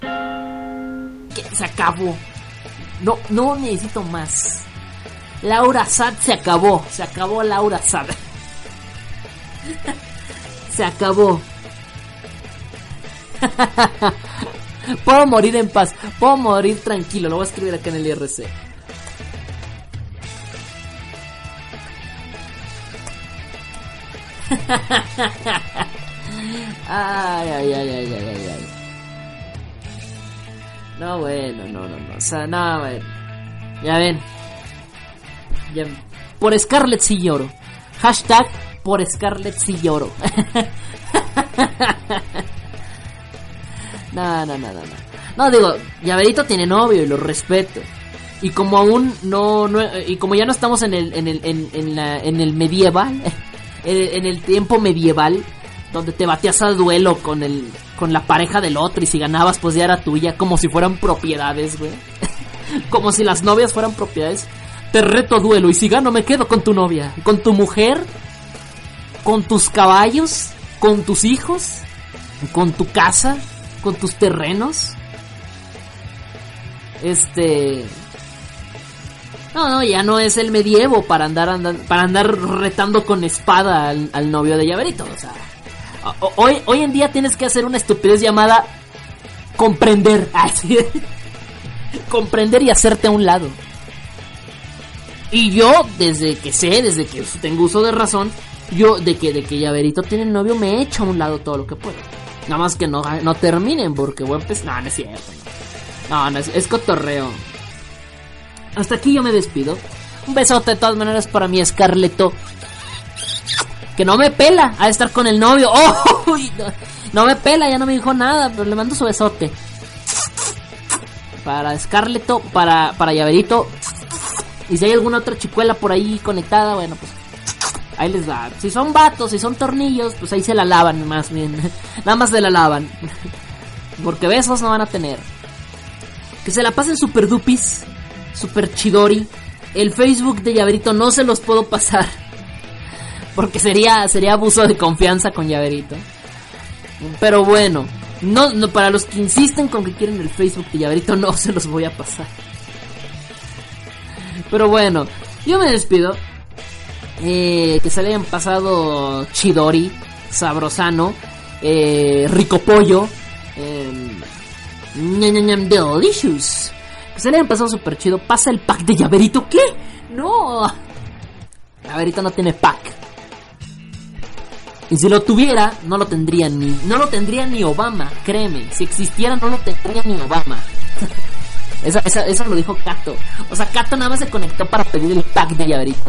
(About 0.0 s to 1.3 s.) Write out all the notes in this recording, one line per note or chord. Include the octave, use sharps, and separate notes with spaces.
C4 G#4 F5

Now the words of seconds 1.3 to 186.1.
que se acabó. No, no necesito más. Laura Sad se acabó. Se acabó Laura Sad. Se acabó. Puedo morir en paz. Puedo morir tranquilo. Lo voy a escribir acá en el IRC. Ay, ay, ay, ay, ay, ay. No, bueno, no, no, no. O sea, no, bueno. Ya ven. Ya. Por Scarlett sí lloro. Hashtag por Scarlett sí lloro. no, no, no, no, no. Digo, Llaverito tiene novio y lo respeto. Y como aún no, no y como ya no estamos en el, en el, en, en en el medieval, en, el tiempo medieval, donde te batías al duelo con el, con la pareja del otro y si ganabas pues ya era tuya, como si fueran propiedades, güey. como si las novias fueran propiedades. Te reto a duelo y si gano me quedo con tu novia, con tu mujer, con tus caballos, con tus hijos, con tu casa, con tus terrenos. Este. No, no, ya no es el medievo para andar, para andar retando con espada al, novio de llaverito. O sea, hoy, hoy en día tienes que hacer una estupidez llamada comprender. Así comprender y hacerte a un lado. Y yo, desde que sé, desde que tengo uso de razón, yo, de que, de que Llaverito tiene novio, me he hecho a un lado todo lo que puedo. Nada más que no, no terminen, porque voy a. No, no es cierto. No, no, es, es cotorreo. Hasta aquí yo me despido. Un besote de todas maneras para mi Scarleto. Que no me pela a estar con el novio. ¡Oh! no me pela, ya no me dijo nada, pero le mando su besote. Para Scarleto, para, para Llaverito. Y si hay alguna otra chicuela por ahí conectada, bueno, pues ahí les va. Si son vatos, si son tornillos, pues ahí se la lavan más bien. Nada más se la lavan. Porque besos no van a tener. Que se la pasen super dupis, super chidori. El Facebook de Llaverito no se los puedo pasar. Porque sería, sería abuso de confianza con Llaverito. Pero bueno, no, no, para los que insisten con que quieren el Facebook de Llaverito, no se los voy a pasar. Pero bueno, yo me despido. Eh, que se le hayan pasado Chidori, Sabrosano, eh, Rico Pollo, eh, ñam, ñam, Delicious. Que se le hayan pasado super chido. Pasa el pack de llaverito. ¿Qué? No. Llaverito no tiene pack. Y si lo tuviera, no lo tendría ni, no lo tendría ni Obama, créeme. Si existiera, no lo tendría ni Obama. Esa, esa- eso lo dijo Kato. O sea, Kato nada más se conectó para pedir el pack de llaverito.